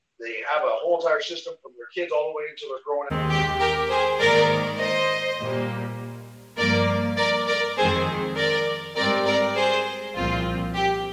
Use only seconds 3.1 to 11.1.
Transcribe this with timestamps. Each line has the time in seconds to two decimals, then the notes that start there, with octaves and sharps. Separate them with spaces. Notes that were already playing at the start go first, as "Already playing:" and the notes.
Already playing: D#2 D#3 G#3 C4
3.30 G4
3.60 G4 A#4
3.89 G#4 C5
4.19 G#2 D#3 A#3 A#4 D5
4.79 C5 D#5
5.39 A#2 G3 A#3
6.58 G2 F3 A#3 A#4 D5
7.17 A#4 D5
7.47 A#4 D5
7.76 F2 D#3 G#3 C4 G#4 C5
8.37 A#4 D5
8.95 G#2 G3 C4 A#4 D5
9.26 A#4 D5
9.55 G#4 C5
10.14 C2 A#2 F3 C4 F4
10.75 G4